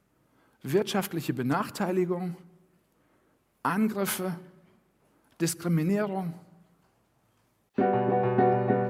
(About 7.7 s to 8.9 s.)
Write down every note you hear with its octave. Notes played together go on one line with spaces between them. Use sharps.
G3 B3 F#4
B2
G3 B3 F#4
B2
G3 B3 F#4
B2
G3 B3 F#4